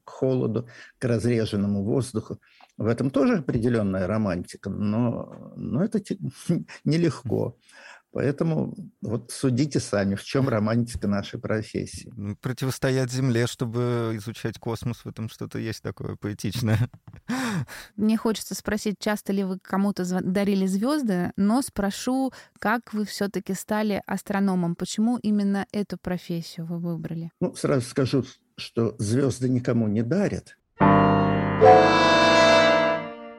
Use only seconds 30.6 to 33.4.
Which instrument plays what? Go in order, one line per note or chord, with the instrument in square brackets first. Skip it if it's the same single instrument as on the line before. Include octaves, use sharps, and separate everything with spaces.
[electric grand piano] G#1 G2 A5 [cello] A#4
[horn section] G#2 E3 E4 [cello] A#3 D4 [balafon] A4 C5 F#5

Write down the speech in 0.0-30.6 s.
к холоду, к разреженному воздуху. В этом тоже определенная романтика, но, но это нелегко. Поэтому вот судите сами, в чем романтика нашей профессии. Ну, противостоять Земле, чтобы изучать космос, в этом что-то есть такое поэтичное. Мне хочется спросить, часто ли вы кому-то дарили звезды, но спрошу, как вы все-таки стали астрономом? Почему именно эту профессию вы выбрали? Ну, сразу скажу, что звезды никому не дарят.